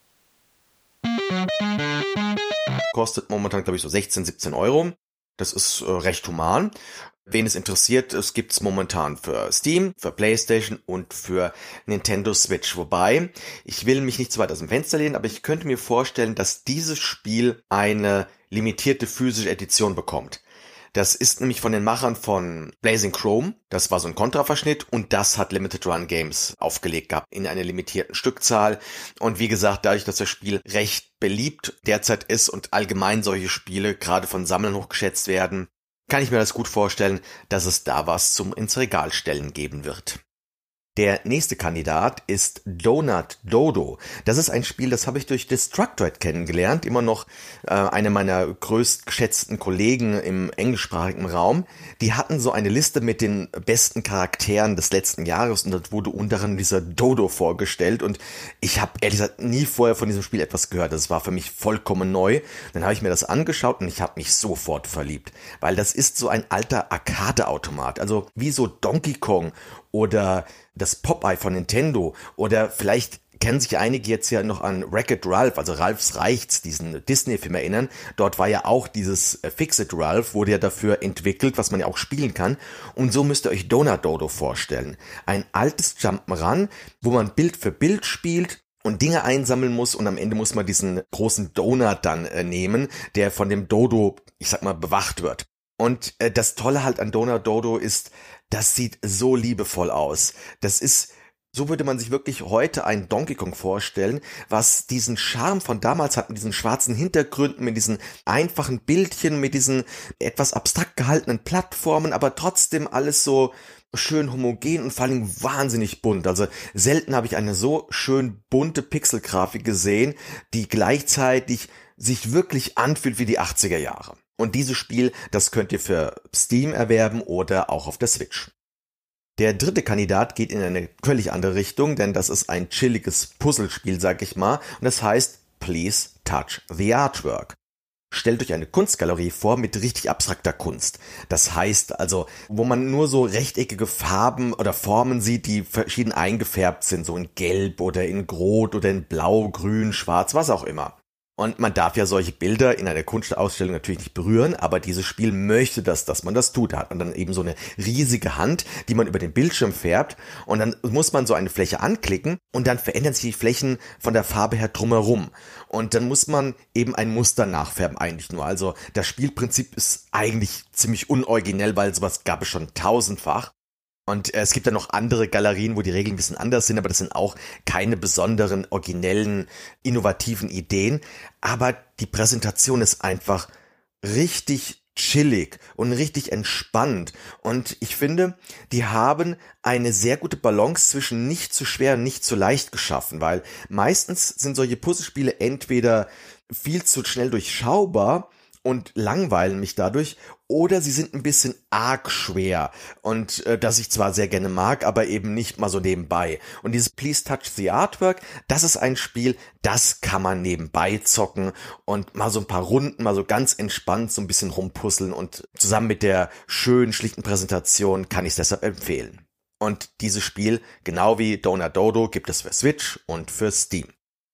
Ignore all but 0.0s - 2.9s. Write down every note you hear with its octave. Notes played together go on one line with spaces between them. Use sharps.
A#3
G4
F#3
D#5
G#3
D3
G4
G#3
G#4
D#5
C2
E5